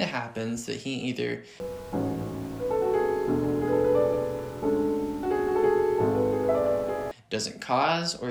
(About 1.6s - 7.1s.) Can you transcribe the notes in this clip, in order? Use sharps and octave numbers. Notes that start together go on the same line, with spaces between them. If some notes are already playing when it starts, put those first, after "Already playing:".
Already playing: F#2 B4
A1 G#2 F#3 C#4
B4
A4
F#4
G#4
E1 D2 D3
G#4
B4
A4
B4
D5
D5
D2 D3 G#3 C#4 A4
F#4
G#4
F#4
A4
G#4
G#1 G#2 G#3 A4
B4
G#4
B4
E5
D5
D5
G#4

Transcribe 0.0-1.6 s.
that happens that he either